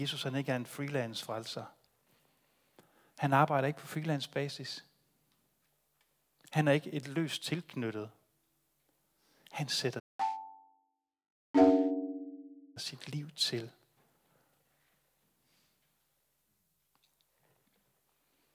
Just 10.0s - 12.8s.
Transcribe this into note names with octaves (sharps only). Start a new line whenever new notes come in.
G5 A5
C#4 D4 F#4 A#4 E5 F#5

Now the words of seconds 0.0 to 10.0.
Jesus han ikke er en freelance frelser. Han arbejder ikke på freelance basis. Han er ikke et løst tilknyttet. Han sætter